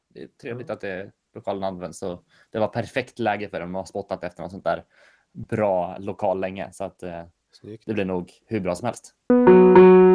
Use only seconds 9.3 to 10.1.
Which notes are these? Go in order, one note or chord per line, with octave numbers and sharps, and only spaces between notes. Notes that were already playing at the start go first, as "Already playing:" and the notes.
Already playing: B3
F#3
F#3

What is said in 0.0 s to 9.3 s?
Det är trevligt att det, lokalen används. Så det var perfekt läge för dem. De har spottat efter något sånt där bra lokal länge. Så att eh, det blir nog hur bra som helst.